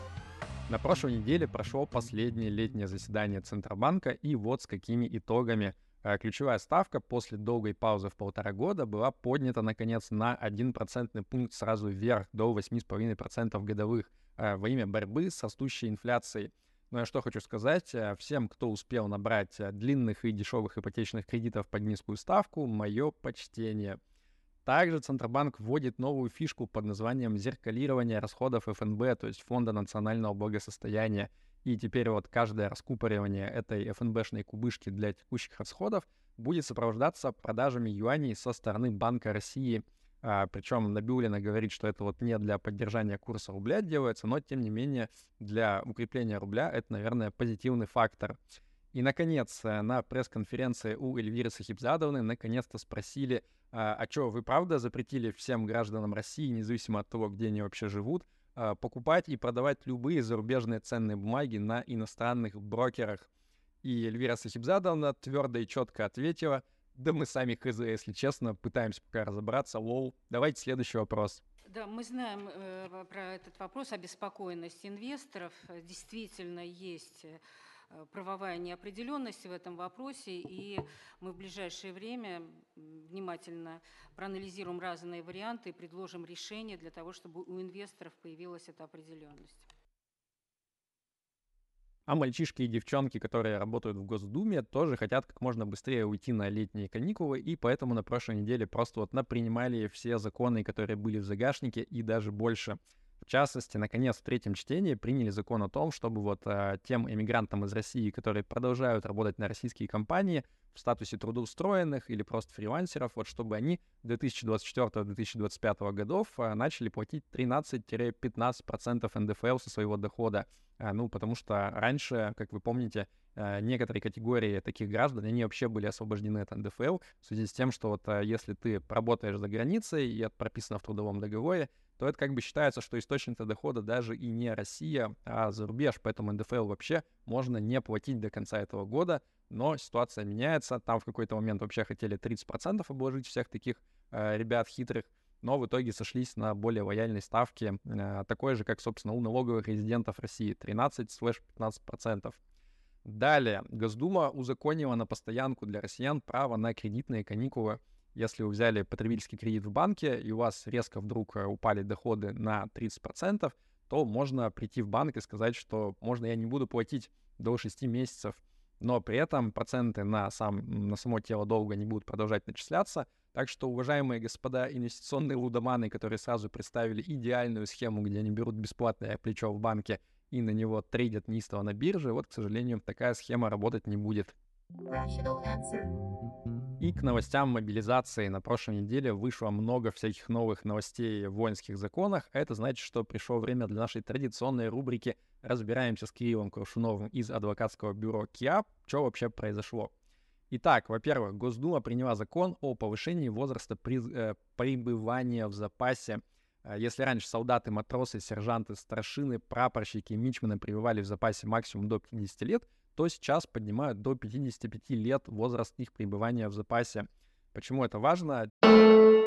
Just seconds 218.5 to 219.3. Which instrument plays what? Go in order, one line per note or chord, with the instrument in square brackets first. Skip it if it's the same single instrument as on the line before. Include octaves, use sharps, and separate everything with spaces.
[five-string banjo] A3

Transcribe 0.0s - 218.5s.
На прошлой неделе прошло последнее летнее заседание Центробанка, и вот с какими итогами. Э, ключевая ставка после долгой паузы в полтора года была поднята, наконец, на 1 процентный пункт сразу вверх, до 8,5% годовых, э, во имя борьбы с растущей инфляцией. Ну я что хочу сказать, э, всем, кто успел набрать длинных и дешевых ипотечных кредитов под низкую ставку, мое почтение— также Центробанк вводит новую фишку под названием зеркалирование расходов ФНБ, то есть Фонда национального благосостояния. И теперь вот каждое раскупоривание этой ФНБшной кубышки для текущих расходов будет сопровождаться продажами юаней со стороны Банка России. А, причем Набиулина говорит, что это вот не для поддержания курса рубля делается, но тем не менее для укрепления рубля это, наверное, позитивный фактор. И, наконец, э, на пресс-конференции у Эльвиры Сахибзадовны наконец-то спросили, а, а что, вы правда запретили всем гражданам России, независимо от того, где они вообще живут, а, покупать и продавать любые зарубежные ценные бумаги на иностранных брокерах? И Эльвира Сахибзадовна твердо и четко ответила, да мы сами хз, если честно, пытаемся пока разобраться. Лол, давайте следующий вопрос. Да, мы знаем э, про этот вопрос, обеспокоенность инвесторов. Действительно есть э, правовая неопределенность в этом вопросе, и мы в ближайшее время внимательно проанализируем разные варианты и предложим решение для того, чтобы у инвесторов появилась эта определенность. А мальчишки и девчонки, которые работают в Госдуме, тоже хотят как можно быстрее уйти на летние каникулы, и поэтому на прошлой неделе просто вот напринимали все законы, которые были в загашнике, и даже больше— в частности, наконец, в третьем чтении приняли закон о том, чтобы вот э, тем иммигрантам из России, которые продолжают работать на российские компании в статусе трудоустроенных или просто фрилансеров, вот чтобы они 2024-2025 годов э, начали платить 13-15% НДФЛ со своего дохода. Э, ну, потому что раньше, как вы помните, некоторые категории таких граждан, они вообще были освобождены от НДФЛ в связи с тем, что вот э, если ты работаешь за границей и это прописано в трудовом договоре, то это как бы считается, что источник дохода даже и не Россия, а за рубеж, поэтому НДФЛ вообще можно не платить до конца этого года, но ситуация меняется, там в какой-то момент вообще хотели 30% обложить всех таких э, ребят хитрых, но в итоге сошлись на более лояльной ставке, э, такой же, как, собственно, у налоговых резидентов России, 13-15%. Далее, Госдума узаконила на постоянку для россиян право на кредитные каникулы. Если вы взяли потребительский кредит в банке, и у вас резко вдруг э, упали доходы на 30%, то можно прийти в банк и сказать, что можно я не буду платить до 6 месяцев, но при этом проценты на, сам, на само тело долга не будут продолжать начисляться. Так что, уважаемые господа инвестиционные лудоманы, которые сразу представили идеальную схему, где они берут бесплатное плечо в банке и на него трейдят неистово на бирже, вот, к сожалению, такая схема работать не будет. И к новостям мобилизации на прошлой неделе вышло много всяких новых новостей в воинских законах. Это значит, что пришло время для нашей традиционной рубрики «Разбираемся с Кириллом Крушуновым из адвокатского бюро КИАП. Что вообще произошло?» Итак, во-первых, Госдума приняла закон о повышении возраста при, э, пребывания в запасе. Э, если раньше солдаты, матросы, сержанты, старшины, прапорщики, мичмены пребывали в запасе максимум до 50 лет, то сейчас поднимают до 55 лет возраст их пребывания в запасе. Почему это важно?